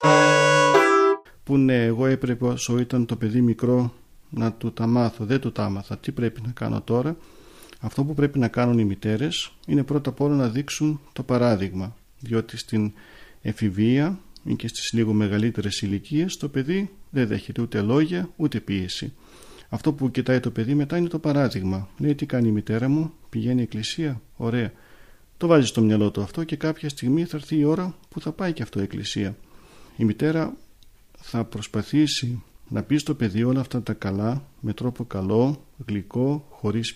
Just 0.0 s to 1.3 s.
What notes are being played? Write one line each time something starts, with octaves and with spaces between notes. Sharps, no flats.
D3 B4 C#5
E4 G4